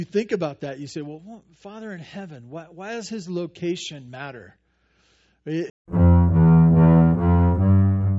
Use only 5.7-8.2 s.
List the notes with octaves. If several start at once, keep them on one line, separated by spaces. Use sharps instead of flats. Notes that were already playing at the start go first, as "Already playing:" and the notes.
F2
E2
E2
F2
G2